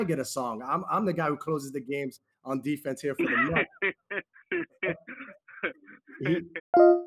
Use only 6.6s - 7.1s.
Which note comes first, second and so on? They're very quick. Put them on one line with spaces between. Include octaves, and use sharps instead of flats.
F5 F4 D#5